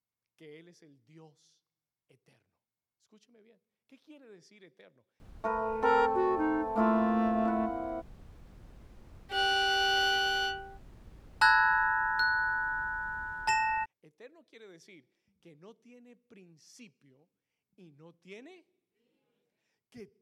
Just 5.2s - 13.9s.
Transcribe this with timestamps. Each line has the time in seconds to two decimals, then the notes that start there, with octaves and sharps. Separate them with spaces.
5.44 A3 A#4 B4
5.83 C4 A4 A#4
6.15 F#4
6.38 D#4
6.76 A3 A#3 E4 F4
7.45 E4 F#5
9.31 G4 F#6
11.41 A5 B5 E6 F#6 G#6 A#6
12.19 F#6
13.47 A5 A#6 E7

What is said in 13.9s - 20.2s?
Eterno quiere decir que no tiene principio y no tiene que